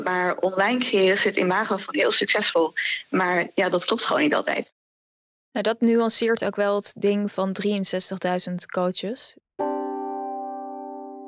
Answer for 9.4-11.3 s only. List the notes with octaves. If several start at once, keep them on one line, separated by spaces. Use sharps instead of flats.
C4 D4 G4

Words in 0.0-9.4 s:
Maar online creëren ze het imago van heel succesvol. Maar ja, dat klopt gewoon niet altijd. Nou, dat nuanceert ook wel het ding van 63.000 coaches.